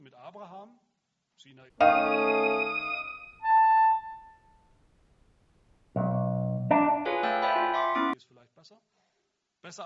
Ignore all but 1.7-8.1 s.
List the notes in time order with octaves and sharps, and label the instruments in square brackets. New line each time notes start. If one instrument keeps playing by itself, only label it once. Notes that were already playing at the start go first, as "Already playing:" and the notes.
[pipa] D#3 [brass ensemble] A3 C#4 [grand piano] F5 [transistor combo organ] D#6
[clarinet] A5
[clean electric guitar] B1
D4
[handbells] F4 G#4 B4 C#5 F5 G#5
A3 F5 G5 E6 G6 A6
C5 D5 E5 G5 G#5 B5
F4
E5 F#5 C6 D6
B3 C#4 E4 D6 D7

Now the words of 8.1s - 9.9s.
ist vielleicht besser, besser